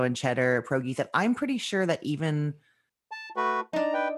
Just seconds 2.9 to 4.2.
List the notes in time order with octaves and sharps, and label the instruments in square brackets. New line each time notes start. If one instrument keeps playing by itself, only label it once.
[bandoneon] A5
A3 F#4 B4
[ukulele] D4 D#4 [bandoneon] A#5
[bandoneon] B4 G5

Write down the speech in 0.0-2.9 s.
and cheddar pierogies. And I'm pretty sure that even–